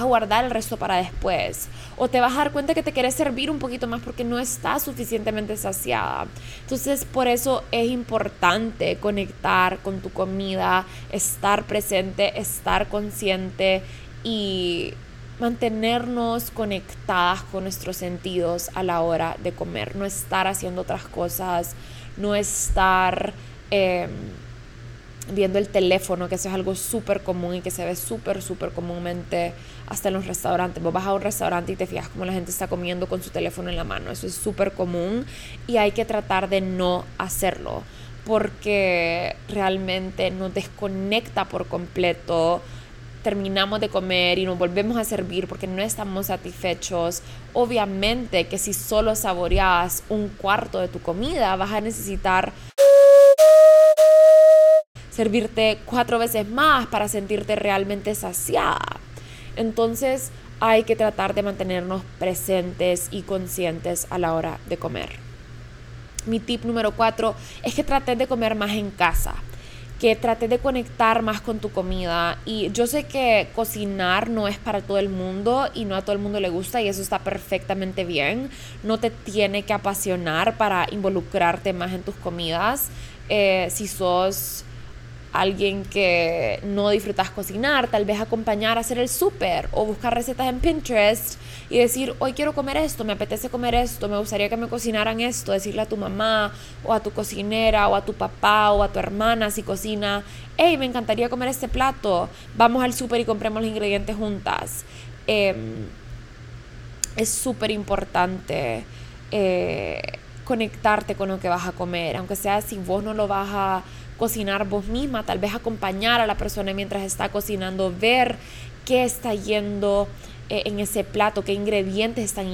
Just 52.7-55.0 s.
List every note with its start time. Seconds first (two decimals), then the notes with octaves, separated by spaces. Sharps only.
52.79 C#5
53.38 D#5
53.97 D#5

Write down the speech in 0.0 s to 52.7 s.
a guardar el resto para después. O te vas a dar cuenta que te quieres servir un poquito más porque no estás suficientemente saciada. Entonces por eso es importante conectar con tu comida, estar presente, estar consciente y mantenernos conectadas con nuestros sentidos a la hora de comer, no estar haciendo otras cosas, no estar... Em, viendo el teléfono, que eso es algo súper común y que se ve súper, súper comúnmente hasta en los restaurantes. Vos vas a un restaurante y te fijas como la gente está comiendo con su teléfono en la mano. Eso es súper común y hay que tratar de no hacerlo porque realmente nos desconecta por completo. Terminamos de comer y nos volvemos a servir porque no estamos satisfechos. Obviamente que si solo saboreas un cuarto de tu comida, vas a necesitar